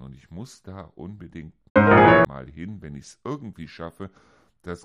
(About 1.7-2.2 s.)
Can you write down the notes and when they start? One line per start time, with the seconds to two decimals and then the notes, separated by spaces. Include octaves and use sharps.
1.76 G#2 C5
1.87 A#1 A#4
1.98 G#4
2.05 E3 C#5